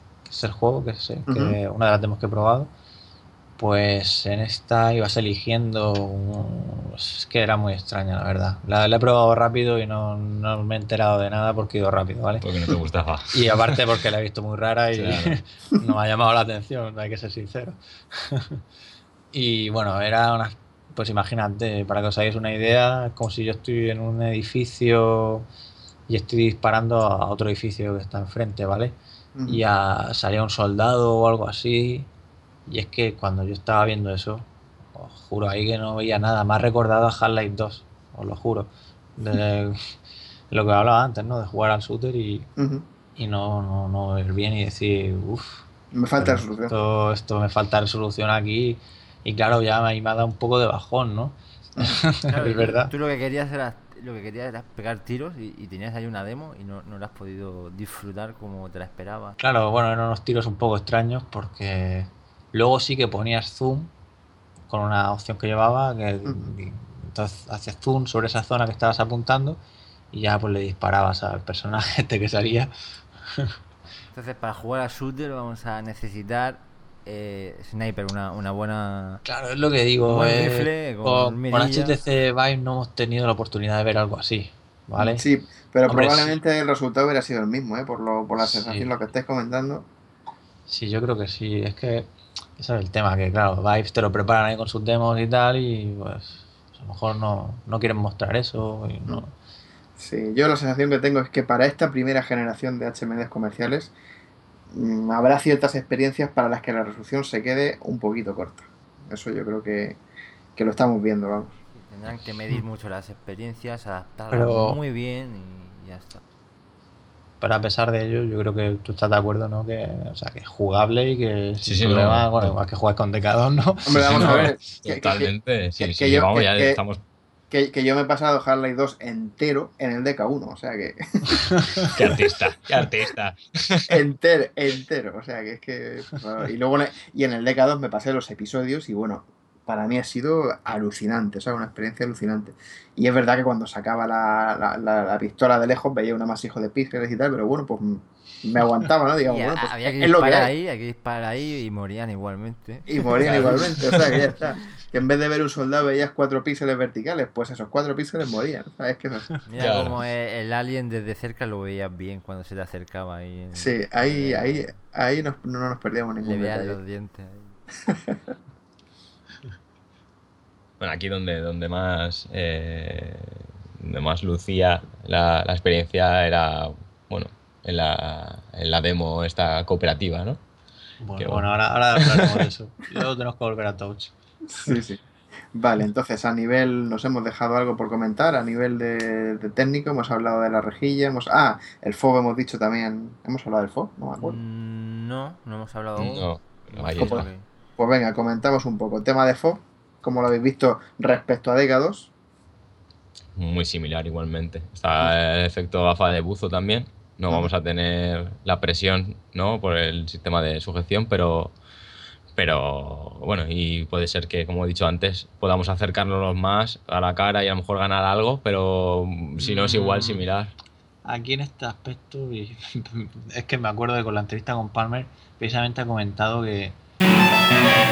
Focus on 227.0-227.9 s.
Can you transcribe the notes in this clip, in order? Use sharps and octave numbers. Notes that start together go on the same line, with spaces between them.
A2 F#3
A5
E5
B2
C#5 G5